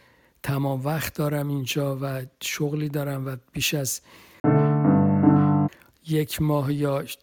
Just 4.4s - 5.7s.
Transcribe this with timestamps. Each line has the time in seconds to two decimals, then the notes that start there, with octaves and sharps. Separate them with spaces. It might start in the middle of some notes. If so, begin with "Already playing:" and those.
4.44 D3 A3 A4
4.84 G2
5.23 D3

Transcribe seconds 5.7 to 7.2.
یک ماه یا